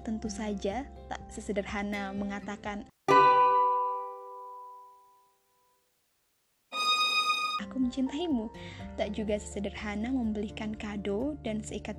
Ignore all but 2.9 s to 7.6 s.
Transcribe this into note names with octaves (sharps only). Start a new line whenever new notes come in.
G4 B4
D#6